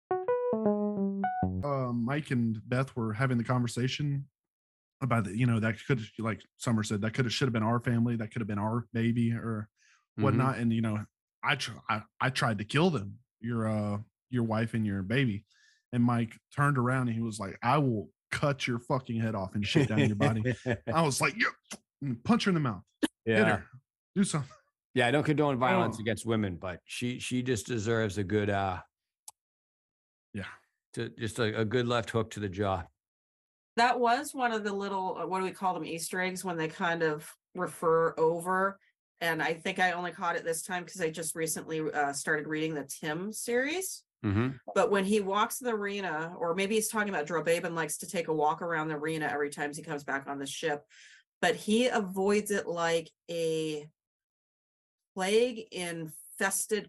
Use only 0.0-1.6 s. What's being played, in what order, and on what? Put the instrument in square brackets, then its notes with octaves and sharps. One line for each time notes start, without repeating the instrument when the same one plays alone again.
[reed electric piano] F#4
B4
A3
G#3
G3
F#5
F#2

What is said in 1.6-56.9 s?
uh, Mike and Beth were having the conversation about the, you know, that could like Summer said that could have should have been our family, that could have been our baby or Mhm. whatnot, and you know, I, tr- I I tried to kill them, your uh your wife and your baby, and Mike turned around and he was like, I will cut your fucking head off and shit down your body. I was like, yeah, punch her in the mouth, hit yeah. her, do something. Yeah, I don't condone violence Oh. against women, but she she just deserves a good uh Yeah. to just a, a good left hook to the jaw. That was one of the little, uh, what do we call them, Easter eggs when they kind of refer over. And I think I only caught it this time because I just recently uh, started reading the Tim series. Mm-hmm. But when he walks the arena, or maybe he's talking about Drababan likes to take a walk around the arena every time he comes back on the ship, but he avoids it like a plague infested